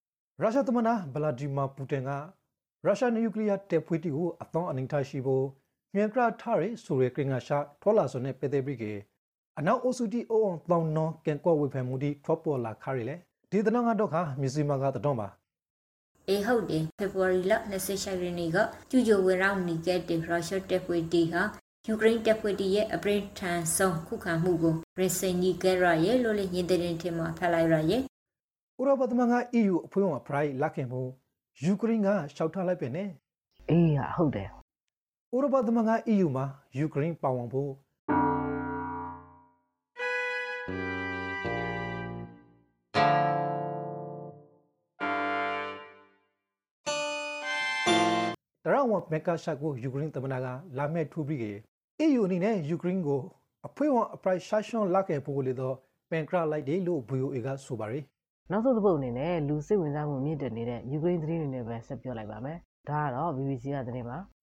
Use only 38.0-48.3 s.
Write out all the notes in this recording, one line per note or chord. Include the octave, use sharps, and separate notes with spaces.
F2 D3
B4 G#5
F#2 G4 B5
A#1 A#2
A2 D3 F3 E4
G2 D3 E4 C#5 F5
D4 D#6
G5 A5 C6
A1 F3 D6